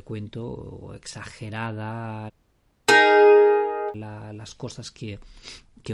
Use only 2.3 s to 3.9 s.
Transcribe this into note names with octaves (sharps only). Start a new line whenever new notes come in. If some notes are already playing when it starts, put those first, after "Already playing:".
D#4 G#4 A#4